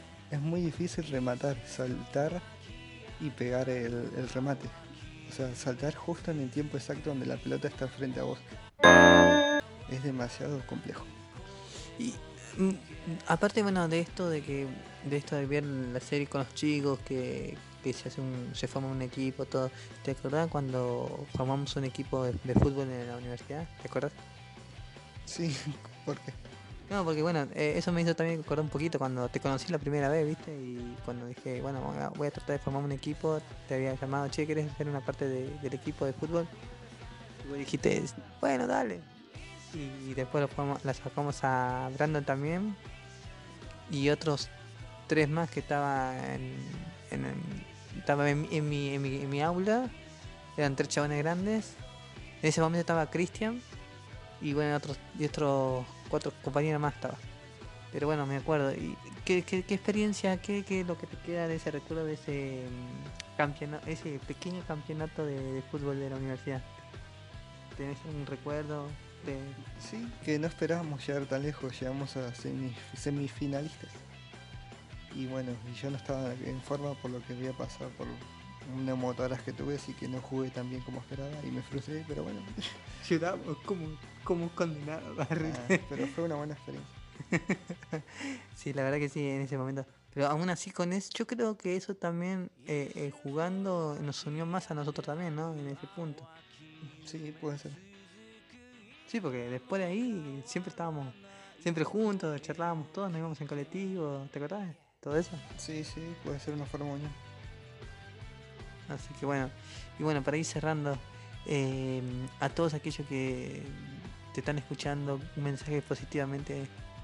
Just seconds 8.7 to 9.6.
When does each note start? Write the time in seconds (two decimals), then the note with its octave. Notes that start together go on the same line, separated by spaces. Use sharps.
8.84 F2 D4 C5 D#5 G#6